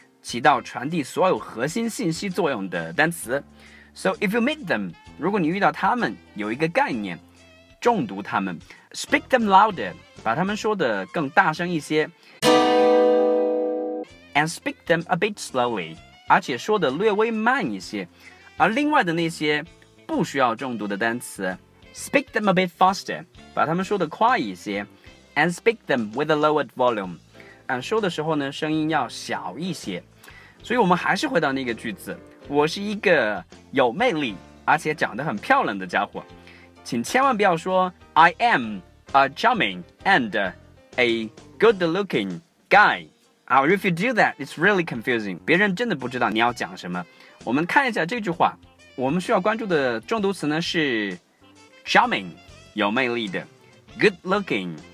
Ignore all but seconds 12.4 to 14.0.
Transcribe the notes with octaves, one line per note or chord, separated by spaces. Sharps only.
A3 B3 D#4 G4